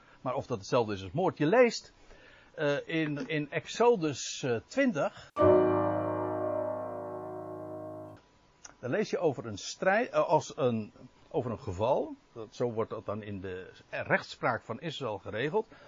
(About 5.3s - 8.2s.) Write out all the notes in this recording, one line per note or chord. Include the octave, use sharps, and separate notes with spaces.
G#1 F#3 D#4 D5 D6